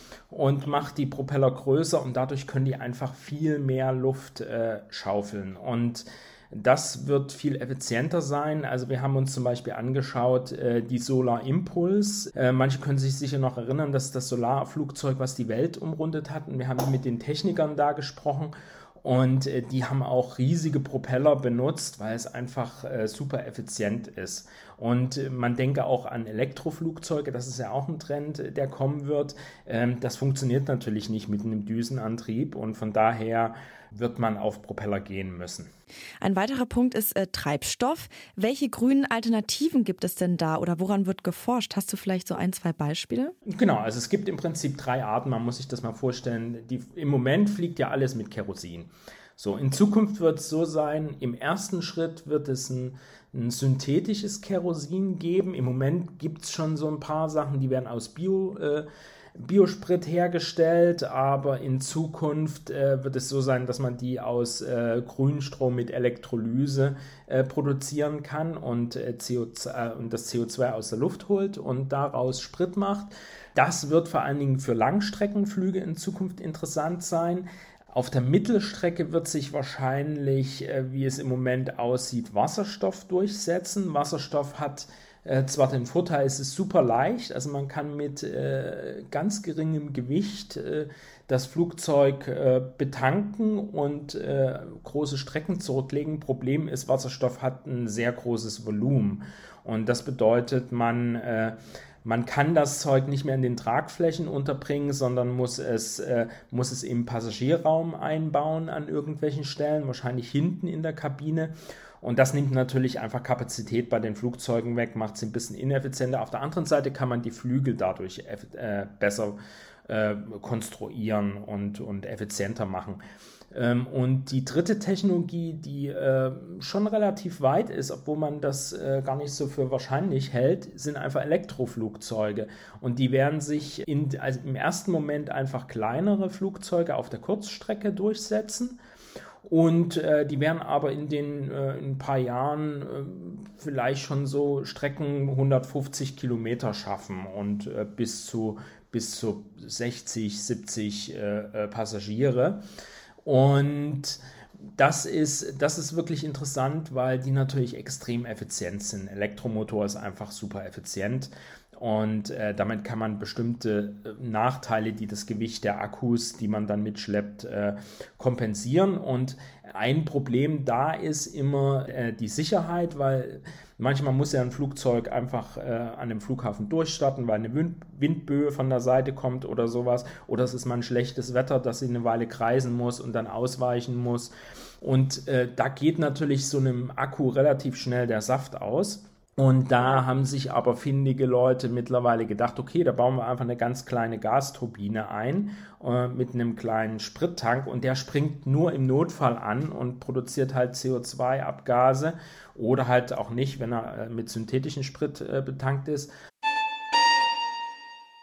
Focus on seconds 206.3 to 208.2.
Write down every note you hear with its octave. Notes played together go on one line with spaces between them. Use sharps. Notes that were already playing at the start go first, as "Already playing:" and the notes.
A5
A#5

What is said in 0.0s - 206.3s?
und macht die Propeller größer und dadurch können die einfach viel mehr Luft äh, schaufeln. Und das wird viel effizienter sein. Also wir haben uns zum Beispiel angeschaut, äh, die Solar Impulse. Äh, manche können sich sicher noch erinnern, dass das Solarflugzeug, was die Welt umrundet hat. Und wir haben mit den Technikern da gesprochen und äh, die haben auch riesige Propeller benutzt, weil es einfach äh, super effizient ist. Und äh, man denke auch an Elektroflugzeuge, das ist ja auch ein Trend, äh, der kommen wird. Ähm, das funktioniert natürlich nicht mit einem Düsenantrieb und von daher wird man auf Propeller gehen müssen. Ein weiterer Punkt ist äh, Treibstoff. Welche grünen Alternativen gibt es denn da oder woran wird geforscht? Hast du vielleicht so ein, zwei Beispiele? Genau, also es gibt im Prinzip drei Arten, man muss sich das mal vorstellen. Die, Im Moment fliegt ja alles mit Kerosin. So, in Zukunft wird es so sein, im ersten Schritt wird es ein, ein synthetisches Kerosin geben. Im Moment gibt es schon so ein paar Sachen, die werden aus Bio, äh, Biosprit hergestellt, aber in Zukunft äh, wird es so sein, dass man die aus äh, Grünstrom mit Elektrolyse äh, produzieren kann und, äh, CO2, äh, und das CO2 aus der Luft holt und daraus Sprit macht. Das wird vor allen Dingen für Langstreckenflüge in Zukunft interessant sein. Auf der Mittelstrecke wird sich wahrscheinlich, äh, wie es im Moment aussieht, Wasserstoff durchsetzen. Wasserstoff hat äh, zwar den Vorteil, es ist super leicht, also man kann mit äh, ganz geringem Gewicht das Flugzeug betanken und große Strecken zurücklegen. Problem ist, Wasserstoff hat ein sehr großes Volumen und das bedeutet, man man kann das Zeug nicht mehr in den Tragflächen unterbringen, sondern muss es, äh, muss es im Passagierraum einbauen an irgendwelchen Stellen, wahrscheinlich hinten in der Kabine. Und das nimmt natürlich einfach Kapazität bei den Flugzeugen weg, macht sie ein bisschen ineffizienter. Auf der anderen Seite kann man die Flügel dadurch äh, besser äh, konstruieren und, und effizienter machen. Ähm, und die dritte Technologie, die äh, schon relativ weit ist, obwohl man das äh, gar nicht so für wahrscheinlich hält, sind einfach Elektroflugzeuge. Und die werden sich in, also im ersten Moment einfach kleinere Flugzeuge auf der Kurzstrecke durchsetzen. Und äh, die werden aber in den äh, in ein paar Jahren äh, vielleicht schon so Strecken 150 Kilometer schaffen und äh, bis zu bis zu 60, 70 äh, äh, Passagiere. Und das ist, das ist wirklich interessant, weil die natürlich extrem effizient sind. Elektromotor ist einfach super effizient. Und äh, damit kann man bestimmte äh, Nachteile, die das Gewicht der Akkus, die man dann mitschleppt, äh, kompensieren. Und ein Problem da ist immer äh, die Sicherheit, weil manchmal muss ja ein Flugzeug einfach äh, an dem Flughafen durchstarten, weil eine Wind Windböe von der Seite kommt oder sowas. Oder es ist mal ein schlechtes Wetter, dass sie eine Weile kreisen muss und dann ausweichen muss. Und äh, da geht natürlich so einem Akku relativ schnell der Saft aus. Und da haben sich aber findige Leute mittlerweile gedacht, okay, da bauen wir einfach eine ganz kleine Gasturbine ein äh, mit einem kleinen Sprittank und der springt nur im Notfall an und produziert halt CO2-Abgase oder halt auch nicht, wenn er äh, mit synthetischen Sprit äh, betankt ist